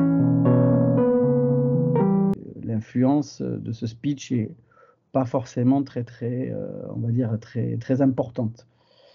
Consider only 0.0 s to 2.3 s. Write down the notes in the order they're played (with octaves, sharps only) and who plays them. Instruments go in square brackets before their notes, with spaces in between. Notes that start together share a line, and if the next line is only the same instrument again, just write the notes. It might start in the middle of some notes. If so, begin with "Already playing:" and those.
Already playing: [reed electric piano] E3 C#4
B2
B2 C#5
A#3
B3 B4
C#3
C#3
E3
A#4
G3 G4